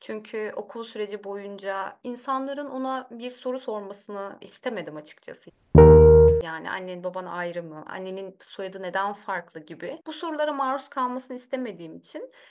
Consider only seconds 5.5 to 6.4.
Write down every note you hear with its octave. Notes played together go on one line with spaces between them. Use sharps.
D#2 A#4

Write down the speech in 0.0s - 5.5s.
Çünkü okul süreci boyunca insanların ona bir soru sormasını istemedim açıkçası.